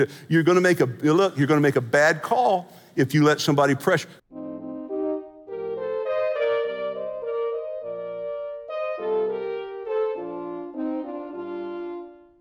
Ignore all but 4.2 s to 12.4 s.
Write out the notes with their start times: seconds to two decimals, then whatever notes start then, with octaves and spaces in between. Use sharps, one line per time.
4.30 A2 F3 C4 D#4
4.60 C4 D#4
4.89 D#4 G4
5.47 A2 F3 G4 A#4
5.77 A4 C5
6.06 C5 D#5
6.35 A#4 D5
6.65 C3 G3 A#4 D5
6.94 C5 D#5
7.23 A#4 D5
7.52 C5 D#5
7.82 A#2 F3 A#4 D5
8.69 C5 D#5
8.98 C3 G3 F4 A4
9.28 G4 A#4
9.86 A4 C5
10.16 A#2 F3 D4 F4
10.74 C4 D#4
11.03 D4 F4
11.33 A#2 G3 D4 F4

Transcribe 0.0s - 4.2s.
do. It. You're to make a look. You're to make a bad call if you let somebody pressure.